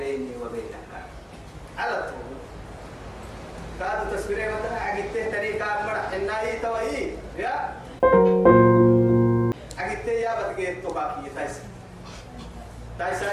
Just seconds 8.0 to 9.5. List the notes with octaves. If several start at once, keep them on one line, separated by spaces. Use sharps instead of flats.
C5
F#3 A#4
A#2 C5
A#2
A#2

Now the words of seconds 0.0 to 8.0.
بيني وبينك على طول كادو تسبيري مثلا عقدته طريقة مرح الناي توي يا